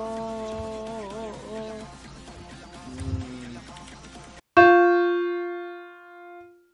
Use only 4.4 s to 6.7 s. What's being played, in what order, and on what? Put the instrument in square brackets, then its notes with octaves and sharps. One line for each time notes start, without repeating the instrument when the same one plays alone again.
[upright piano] F4 [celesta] C#6 G6 E7